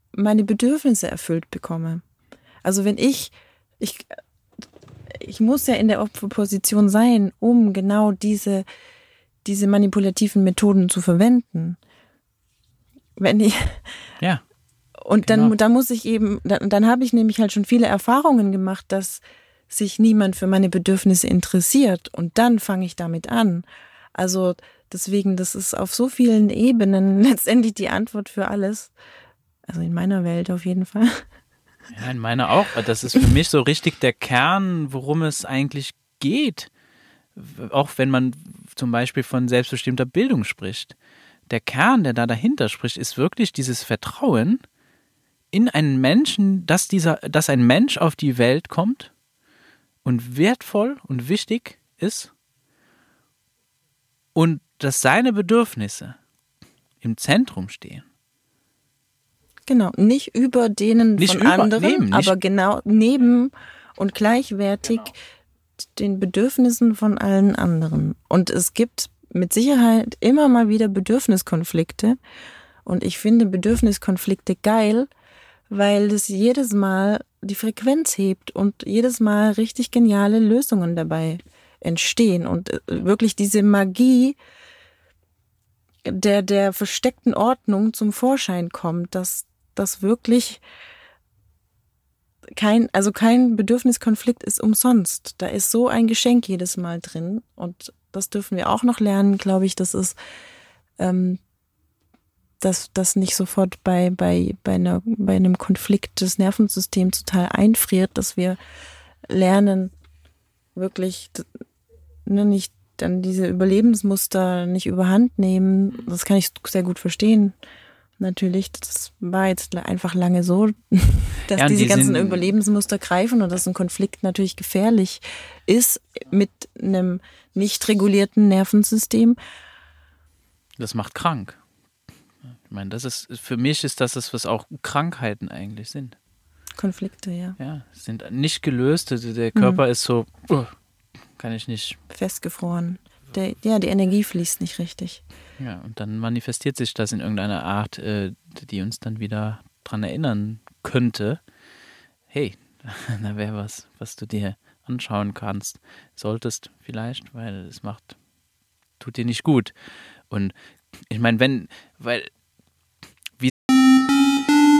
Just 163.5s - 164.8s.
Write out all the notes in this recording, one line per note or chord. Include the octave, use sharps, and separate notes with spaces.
C4
C#4
D4